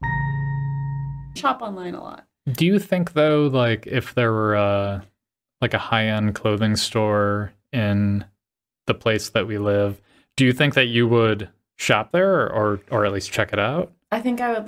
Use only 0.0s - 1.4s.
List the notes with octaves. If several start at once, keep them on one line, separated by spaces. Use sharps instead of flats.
A1 C#3 A#5 A#6